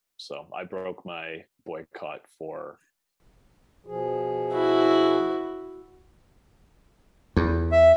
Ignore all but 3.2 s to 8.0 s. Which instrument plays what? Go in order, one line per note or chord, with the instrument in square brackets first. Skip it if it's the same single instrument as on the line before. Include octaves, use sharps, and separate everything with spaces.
[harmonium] B2 F3 G#4
[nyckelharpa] E4 F#4
[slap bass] E2
[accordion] E5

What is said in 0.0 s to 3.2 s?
So I broke my boycott for